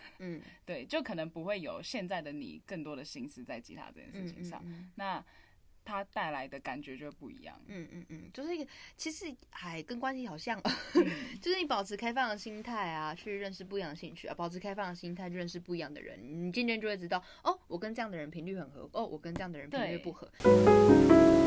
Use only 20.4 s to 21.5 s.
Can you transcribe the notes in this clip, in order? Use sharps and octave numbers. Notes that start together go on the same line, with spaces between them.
G#2 F#3 B4
G#4
C#2 C#3 F#3 D#4
E4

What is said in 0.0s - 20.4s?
嗯， 对，就可能不会有现在的你更多的心思在吉他这件事情上，那。它带来的感觉就不一样。嗯嗯嗯，就是一个其实还跟关系好像，就是你保持开放的心态啊，去认识不一样的兴趣啊，保持开放的心态，认识不一样的人，你渐渐就会知道，哦，我跟这样的人频率很合，哦，我跟这样的人频率不合。